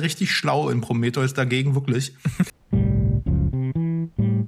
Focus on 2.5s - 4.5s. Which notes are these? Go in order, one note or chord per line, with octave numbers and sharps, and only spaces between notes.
G1 C2 A2 G3
F#1 C#2 C#3 F3
C3
E3
A2 G3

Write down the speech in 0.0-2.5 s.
richtig schlau in Prometheus dagegen, wirklich.